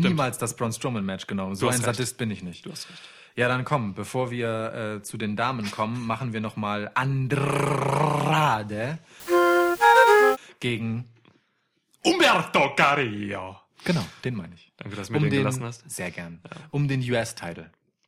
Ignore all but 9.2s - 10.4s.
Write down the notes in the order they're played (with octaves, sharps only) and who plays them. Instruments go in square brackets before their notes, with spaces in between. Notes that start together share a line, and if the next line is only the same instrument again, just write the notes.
[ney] F4 [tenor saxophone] C5
[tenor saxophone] A#4 [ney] G#5
[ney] C5
G#4
[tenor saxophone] C4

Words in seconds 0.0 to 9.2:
niemals das Braun Strowman Match genommen. So ein recht. Sadist bin ich nicht. Du hast recht. Ja, dann komm, bevor wir äh, zu den Damen kommen, machen wir noch mal Andrade